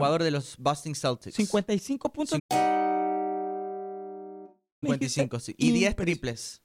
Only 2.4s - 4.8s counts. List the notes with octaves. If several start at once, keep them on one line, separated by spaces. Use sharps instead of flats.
G3 D#4 F#5